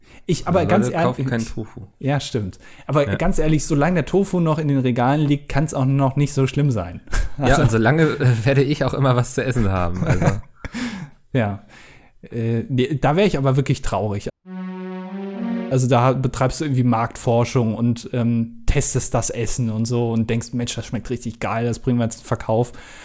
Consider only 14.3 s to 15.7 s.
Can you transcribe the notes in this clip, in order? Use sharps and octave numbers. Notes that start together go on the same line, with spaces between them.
F#3
F#3
G3
F#3 A#3